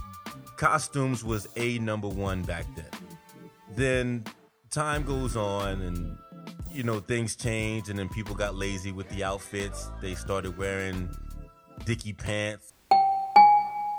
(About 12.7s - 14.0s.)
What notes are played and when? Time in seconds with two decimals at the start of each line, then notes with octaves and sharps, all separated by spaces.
12.91 G5
13.36 G#5